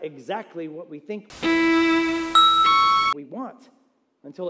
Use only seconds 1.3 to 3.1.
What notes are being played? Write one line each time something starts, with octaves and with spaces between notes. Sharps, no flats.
E4
E6
C#6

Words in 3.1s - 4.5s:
we want until